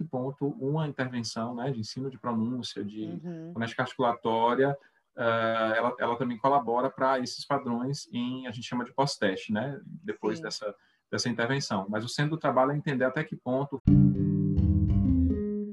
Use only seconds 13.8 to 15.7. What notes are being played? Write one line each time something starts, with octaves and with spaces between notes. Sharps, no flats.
F2 C#3 G3 D4
G2 D#3
E2 G2 D#3
B1 G2
E2 C4
G#3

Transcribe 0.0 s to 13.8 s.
ponto uma intervenção né, de ensino de pronúncia, de uhum. fonética articulatória, uh, ela, ela também colabora para esses padrões em, a gente chama de pós-teste, né? Depois dessa, dessa intervenção. Mas o centro do trabalho é entender até que ponto o